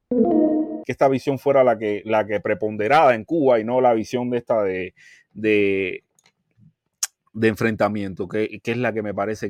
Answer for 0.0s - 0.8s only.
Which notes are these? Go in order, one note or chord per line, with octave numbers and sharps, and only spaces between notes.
B3
A3
F4
D#4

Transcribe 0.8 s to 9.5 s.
esta visión fuera la que, la que preponderada en Cuba y no la visión de esta de, de, enfrentamiento, que, es la que me parece